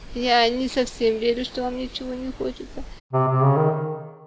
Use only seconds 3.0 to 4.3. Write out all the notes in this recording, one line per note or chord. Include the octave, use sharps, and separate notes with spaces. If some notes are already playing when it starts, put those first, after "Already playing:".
C3
C3
C#3
D#3